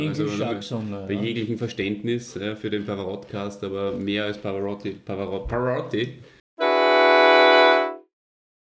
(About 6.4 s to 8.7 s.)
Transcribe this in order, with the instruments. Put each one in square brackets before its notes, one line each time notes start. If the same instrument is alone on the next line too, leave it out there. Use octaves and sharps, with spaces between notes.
[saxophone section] D4 E4 F#4 G#4 B4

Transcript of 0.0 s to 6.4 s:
Englisch bei- auch gesungen, Bei ja. jeglichem Verständnis äh, für den Pavarotti-Cast, aber mehr als Pavarotti, Pavarotti, Pavarotti